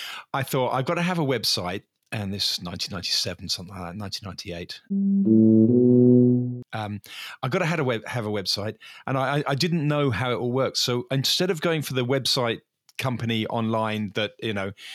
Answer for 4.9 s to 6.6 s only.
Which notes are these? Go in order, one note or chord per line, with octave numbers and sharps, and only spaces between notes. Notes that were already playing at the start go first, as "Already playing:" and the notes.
Already playing: G3
A2
B2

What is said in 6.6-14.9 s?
Um, I got to have a, web, have a website, and I, I didn't know how it all works. So instead of going for the website company online that you know